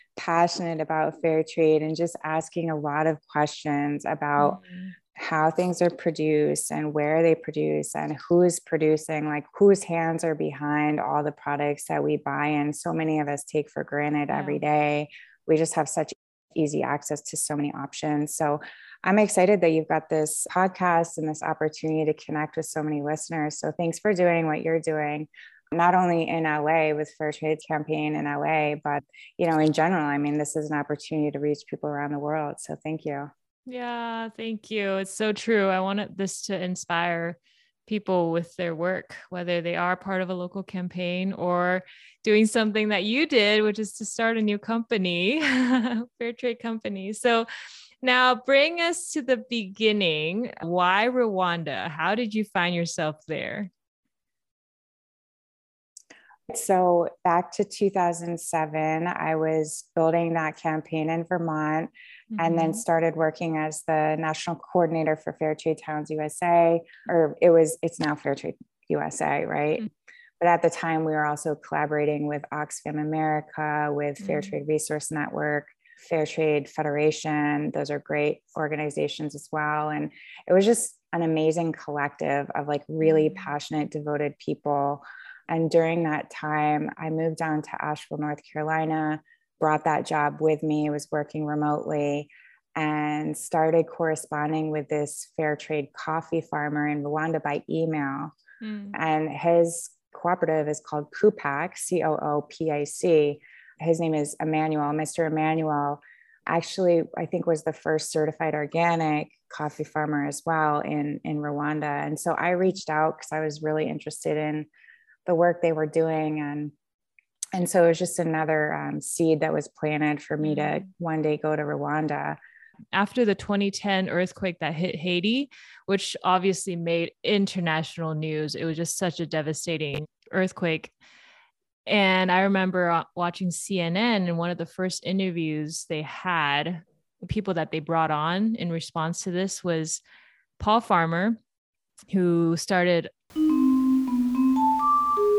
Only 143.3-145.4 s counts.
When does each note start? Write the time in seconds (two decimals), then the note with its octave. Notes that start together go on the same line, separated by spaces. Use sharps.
143.36 D#4
143.49 C4
144.08 B3
144.35 C4
144.56 A5
144.79 D6
145.17 G#4